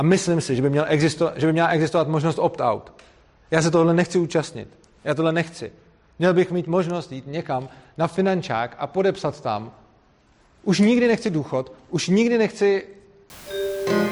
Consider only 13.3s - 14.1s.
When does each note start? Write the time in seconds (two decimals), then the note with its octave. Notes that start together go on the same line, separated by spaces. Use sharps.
13.46 G4 G#4 D5
13.87 F3 G#3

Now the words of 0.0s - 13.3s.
myslím si, že by, měl existo- že by měla existovat možnost opt-out. Já se tohle nechci účastnit. Já tohle nechci. Měl bych mít možnost jít někam na finančák a podepsat tam. Už nikdy nechci důchod, už nikdy nechci